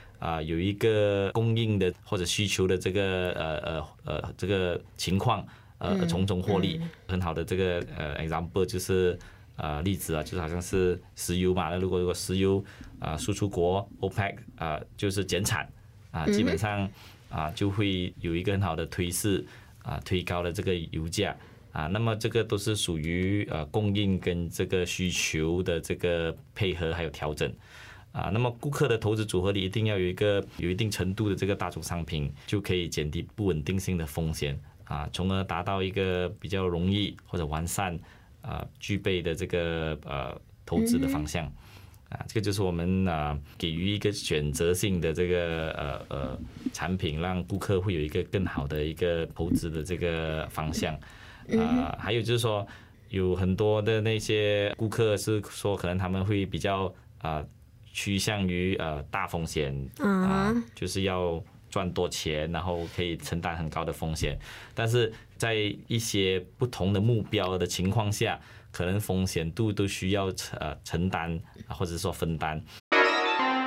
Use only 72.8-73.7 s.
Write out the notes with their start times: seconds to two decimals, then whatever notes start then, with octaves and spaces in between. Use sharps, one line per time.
72.92 D4 E4 F#4 A#4 C#5 D#5
73.04 D#6 E6 A#6 D#7
73.25 A5
73.39 C4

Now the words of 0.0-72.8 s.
啊，有一个供应的或者需求的这个呃呃呃这个情况，呃从中获利。很好的这个呃 example 就是 呃例子啊，就是好像是石油嘛，那如果如果石油 啊输出国 OPEC 啊就是减产 啊，基本上啊就会有一个很好的推势。啊，推高了这个油价啊，那么这个都是属于呃供应跟这个需求的这个配合还有调整啊。那么顾客的投资组合里一定要有一个有一定程度的这个大宗商品，就可以减低不稳定性的风险啊，从而达到一个比较容易或者完善啊具备的这个呃投资的方向。啊，这个就是我们啊给予一个选择性的这个呃呃产品，让顾客会有一个更好的一个投资的这个方向。啊，还有就是说，有很多的那些顾客是说，可能他们会比较啊趋向于呃大风险啊，就是要赚多钱，然后可以承担很高的风险。但是在一些不同的目标的情况下，可能风险度都需要呃承担，或者说分担。